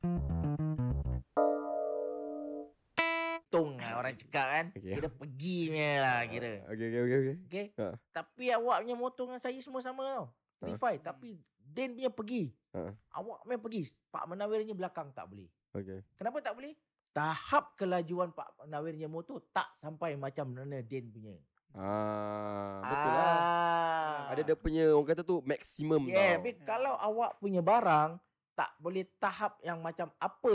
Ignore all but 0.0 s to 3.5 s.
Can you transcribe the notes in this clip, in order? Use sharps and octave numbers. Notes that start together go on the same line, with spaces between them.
F3
C#2
E2
D3
D#3
B2
C#2
B1
D4 A4 B4 D5 D#5 F5
E4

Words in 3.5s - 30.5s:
tong lah orang cakap kan. Okay. Kira pergi punya lah kira. Okay, okay, okay. okay. Okay. Ha. Tapi awak punya motor dengan saya semua sama tau. 35 tapi Din punya pergi. Ha. Awak punya pergi. Pak Manawirnya belakang tak boleh. Okay. Kenapa tak boleh? Tahap kelajuan Pak Manawirnya motor tak sampai macam mana Din punya. Ah, betul lah. Ah. Ada dia punya orang kata tu maksimum Yeah, tau. tapi kalau awak punya barang tak boleh tahap yang macam apa